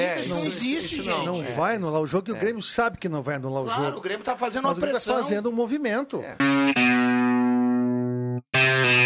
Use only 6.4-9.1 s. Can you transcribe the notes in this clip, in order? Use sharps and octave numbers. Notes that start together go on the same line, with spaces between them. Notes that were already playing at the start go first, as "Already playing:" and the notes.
Already playing: C#3
B2
C3
B2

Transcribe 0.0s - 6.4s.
É, isso não existe, isso não, gente. Não É. vai anular o jogo e o É. Grêmio sabe que não vai anular o Claro, jogo. o Grêmio tá fazendo Mas uma o Grêmio pressão. tá fazendo um movimento.